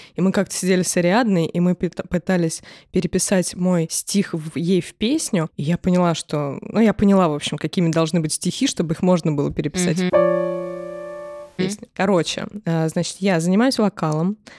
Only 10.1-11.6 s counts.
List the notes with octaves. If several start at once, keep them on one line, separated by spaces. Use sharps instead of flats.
F3 C#5 D5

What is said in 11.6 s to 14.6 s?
в песню. Короче, э, значит, я занимаюсь вокалом,